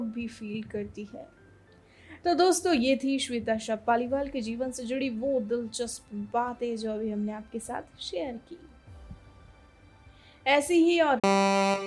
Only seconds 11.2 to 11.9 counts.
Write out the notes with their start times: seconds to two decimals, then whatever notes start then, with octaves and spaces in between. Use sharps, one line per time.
11.24 G3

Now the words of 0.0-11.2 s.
भी फील करती है। तो दोस्तों, ये थी श्वेता शाह पालीवाल के जीवन से जुड़ी वो दिलचस्प बातें जो अभी हमने आपके साथ शेयर की। ऐसी ही और